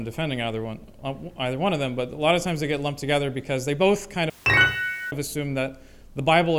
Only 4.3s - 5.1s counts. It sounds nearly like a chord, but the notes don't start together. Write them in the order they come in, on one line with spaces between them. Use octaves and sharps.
E7 A#6 C#7 F#6 F#7